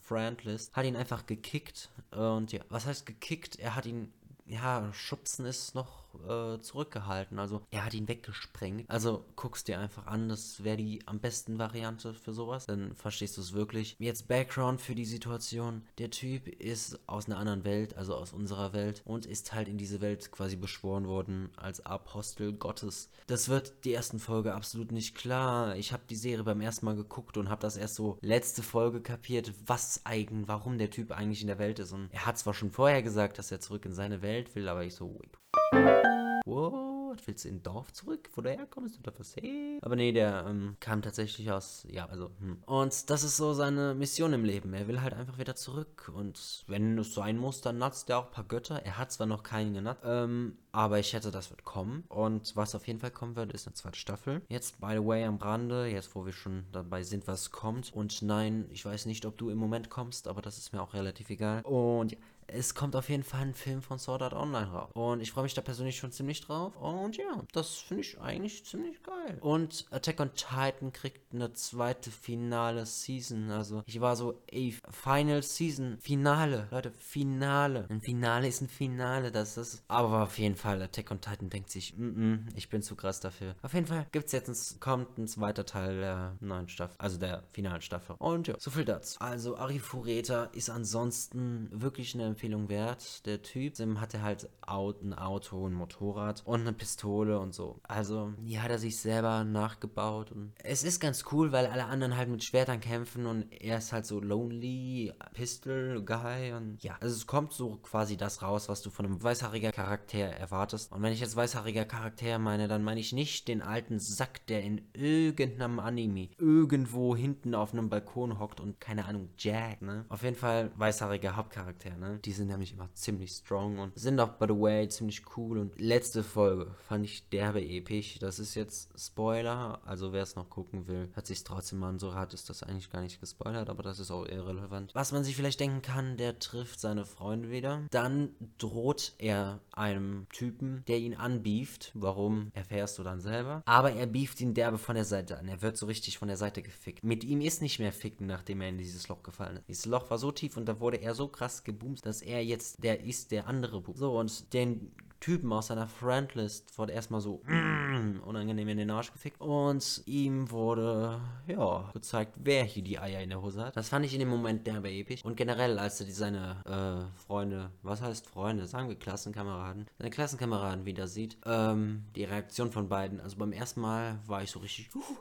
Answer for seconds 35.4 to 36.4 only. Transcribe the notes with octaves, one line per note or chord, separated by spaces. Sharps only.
D#5 D6
G#1 C4 C#4 A4 A6
G4 B4 C#5 E5 F5
A#3 F#5 G5 G6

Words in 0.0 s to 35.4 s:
Friendlist hat ihn einfach gekickt. Und ja, was heißt gekickt? Er hat ihn ja, schubsen ist noch äh, zurückgehalten. Also er hat ihn weggesprengt. Also guckst dir einfach an, das wäre die am besten Variante für sowas. Dann verstehst du es wirklich. Jetzt Background für die Situation. Der Typ ist aus einer anderen Welt, also aus unserer Welt und ist halt in diese Welt quasi beschworen worden als Apostel Gottes. Das wird die ersten Folge absolut nicht klar. Ich habe die Serie beim ersten Mal geguckt und habe das erst so letzte Folge kapiert, was eigentlich, warum der Typ eigentlich in der Welt ist. Und er hat zwar schon vorher gesagt, dass er zurück in seine Welt will, aber ich so, wait,